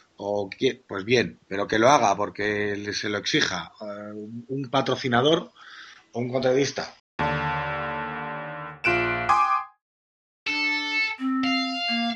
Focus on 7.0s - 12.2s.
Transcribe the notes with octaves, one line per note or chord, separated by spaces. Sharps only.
D#2 D3
A#1 F4 F#6 D7 E7
G5 G#5 C6 D6 D#6 G#6
D4 A4
C4
F5
A#3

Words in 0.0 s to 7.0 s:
o que- pues bien, pero que lo haga porque se lo exija eh, un patrocinador o un contratista.